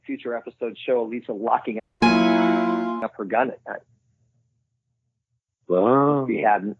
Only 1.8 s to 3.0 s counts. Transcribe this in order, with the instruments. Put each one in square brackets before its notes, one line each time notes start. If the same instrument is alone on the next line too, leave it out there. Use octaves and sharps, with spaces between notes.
[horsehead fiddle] F#3 E4 [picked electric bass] A#3 [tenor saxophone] F4 [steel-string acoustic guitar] G#5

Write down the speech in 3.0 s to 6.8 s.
up her gun at night. Wow. We hadn't